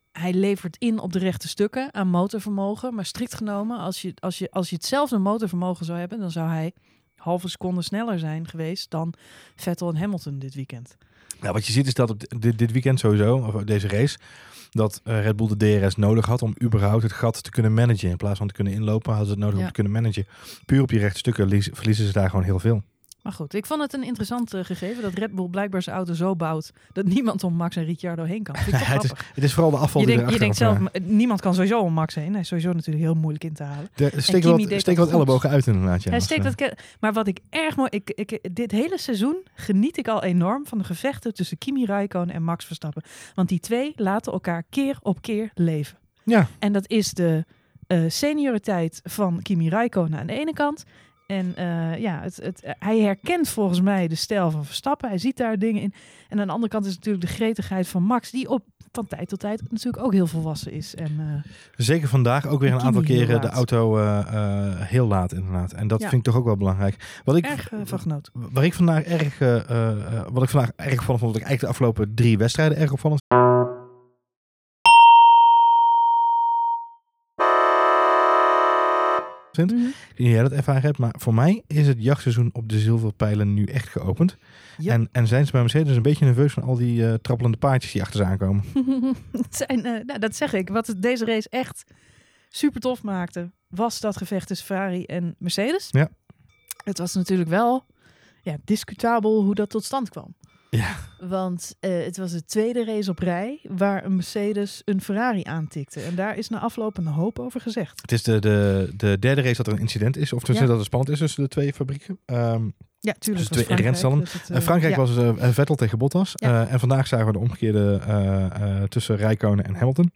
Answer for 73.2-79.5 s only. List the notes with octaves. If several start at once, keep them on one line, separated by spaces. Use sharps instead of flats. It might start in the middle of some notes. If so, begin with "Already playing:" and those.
B2
A#5 G7
E4 F#4 A4 C5 D5 D#5